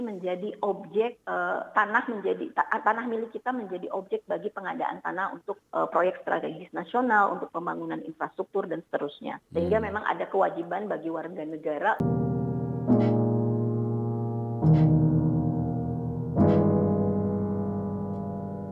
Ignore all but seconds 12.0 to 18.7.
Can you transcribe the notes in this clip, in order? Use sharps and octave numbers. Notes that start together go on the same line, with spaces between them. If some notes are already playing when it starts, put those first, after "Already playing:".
Already playing: E1 E2 C#3 G3 A#3
A#2 G#3 D#4
E1 D#2 D#3
G#1 G2 E3 G#3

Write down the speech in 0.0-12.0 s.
menjadi objek uh, tanah menjadi ta tanah milik kita menjadi objek bagi pengadaan tanah untuk uh, proyek strategis nasional untuk pembangunan infrastruktur dan seterusnya sehingga hmm. memang ada kewajiban bagi warga negara